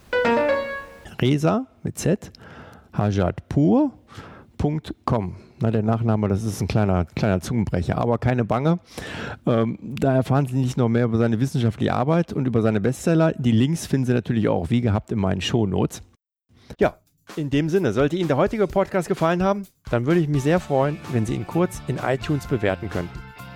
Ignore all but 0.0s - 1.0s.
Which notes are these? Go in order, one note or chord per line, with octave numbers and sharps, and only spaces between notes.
B4
A#3
D4
C#5